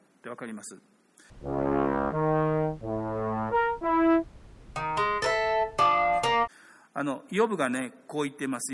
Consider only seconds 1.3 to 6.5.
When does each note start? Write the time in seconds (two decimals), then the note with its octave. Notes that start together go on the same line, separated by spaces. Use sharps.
1.43 C#2
2.12 D#3
2.83 A2
3.52 A#4
3.83 E4
4.76 D#3
4.97 G#3
5.22 A4 A#4 E5
5.79 F3 D4
6.23 A#3